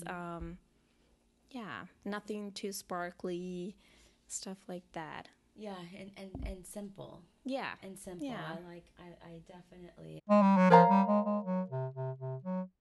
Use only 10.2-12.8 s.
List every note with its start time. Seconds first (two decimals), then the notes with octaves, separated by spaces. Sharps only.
10.29 G#3
10.42 G3
10.57 F#3
10.70 F3 A#4 C#5 F5 A#5
10.89 G3
11.07 G#3
11.26 G#3
11.44 F#3
11.70 C3
11.94 C3
12.19 C3
12.44 F#3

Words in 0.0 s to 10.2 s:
Um, yeah, nothing too sparkly. stuff like that. Yeah, and, and, and simple. Yeah. And simple. Yeah. I like I, I definitely